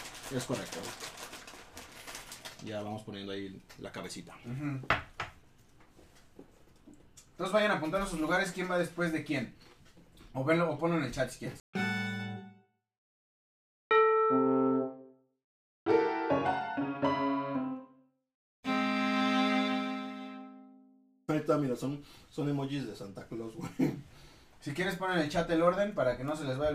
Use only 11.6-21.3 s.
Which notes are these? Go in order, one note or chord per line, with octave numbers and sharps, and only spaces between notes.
A2 G3 F#5 A5
A4
C3
E4 F#4 G4 A4 A#4
F#1 C#3 C#5 G#5
F5 F#5 A5 A#5
C#3 C#4
C#3 C#5 E5 B5 F#7
C4
G#3 C4